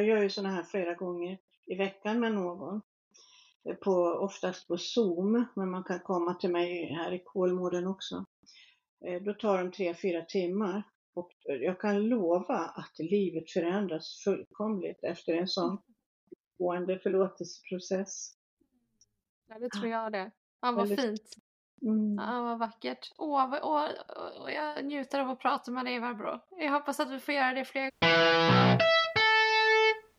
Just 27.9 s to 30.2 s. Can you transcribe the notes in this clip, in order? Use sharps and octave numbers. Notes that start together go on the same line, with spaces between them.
E3
B1
E5
A4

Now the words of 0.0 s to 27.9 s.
gör ju sådana här flera gånger i veckan med någon, på, oftast på Zoom, men man kan komma till mig här i Kolmården också. Eh, Då tar de tre, fyra timmar och jag kan lova att livet förändras fullkomligt efter en sån gående förlåtelseprocess. Ja, det tror jag det. Ja, vad Väldigt- fint. Mm. Ja, vad vackert. Åh, vad- åh, åh, jag njuter av att prata med dig Barbro. Jag hoppas att vi får göra det fler